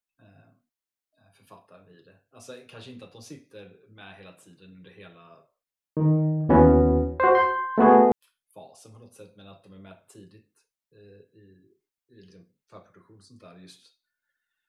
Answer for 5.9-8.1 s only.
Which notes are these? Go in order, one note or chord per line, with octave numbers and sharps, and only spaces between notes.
D#3
D#2 E3 B3 C#4 F#4
F#4 C5
C6 G6
A3 B3 F#4 G#4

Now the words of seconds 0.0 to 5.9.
eh, eh författaren i det. Alltså kanske inte att de sitter med hela tiden under hela